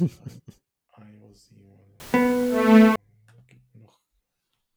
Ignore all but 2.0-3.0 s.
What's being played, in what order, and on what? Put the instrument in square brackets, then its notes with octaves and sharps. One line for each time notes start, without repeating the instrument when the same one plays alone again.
[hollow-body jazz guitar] B3
[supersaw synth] A3